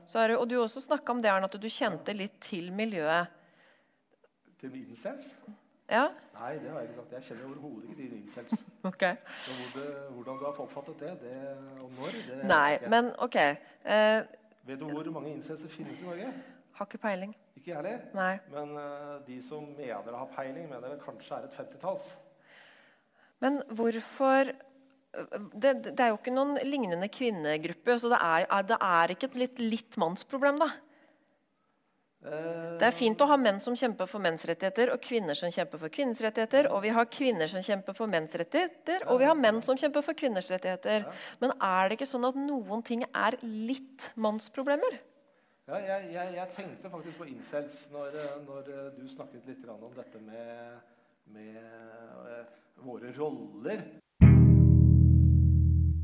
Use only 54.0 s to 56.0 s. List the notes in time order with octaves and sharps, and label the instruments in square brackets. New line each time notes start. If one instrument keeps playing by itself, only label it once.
[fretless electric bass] E2 B2 D#3 G3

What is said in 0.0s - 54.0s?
så er Og du også snakka om det, Arne, at du kjente litt til miljøet. Til incels? Ja? Nei, det har jeg ikke sagt. Jeg kjenner overhodet ikke til incels. Ok. Hvor det, hvordan du har oppfattet det, det og når det Nei, men OK. Eh, Vet du hvor mange incels det finnes i Norge? har ikke peiling. Ikke jeg heller. Nei. Men uh, de som mener å ha peiling, mener det kanskje er et femtitalls. Men hvorfor det, det er jo ikke noen lignende kvinnegrupper, så det er- det er ikke et litt, litt mannsproblem, da? Det er fint å ha menn som kjemper for menns rettigheter, og kvinner som kjemper for kvinners rettigheter. Og vi har kvinner som kjemper for menns rettigheter, og vi har menn som kjemper for kvinners rettigheter. Men er det ikke sånn at noen ting er litt mannsproblemer? Ja, jeg, jeg, jeg tenkte faktisk på incels når, når du snakket litt om dette med, med eh, våre roller